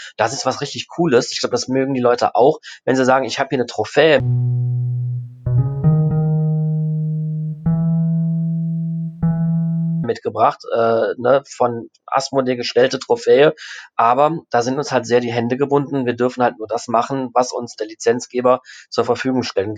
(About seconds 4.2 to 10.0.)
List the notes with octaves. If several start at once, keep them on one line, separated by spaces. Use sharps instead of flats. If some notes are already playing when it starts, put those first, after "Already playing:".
Already playing: B2
B2
C#3
D#3
D#3
E3
E3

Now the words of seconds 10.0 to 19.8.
mitgebracht, äh, ne, von Asmodee gestellte Trophäe. Aber da sind uns halt sehr die Hände gebunden. Wir dürfen halt nur das machen, was uns der Lizenzgeber zur Verfügung stellt.